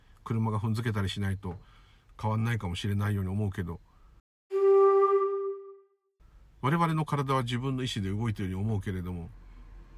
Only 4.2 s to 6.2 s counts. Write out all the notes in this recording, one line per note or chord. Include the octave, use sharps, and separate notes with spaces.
G4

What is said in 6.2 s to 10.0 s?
我々の体は自分の意思で動いているように思うけれども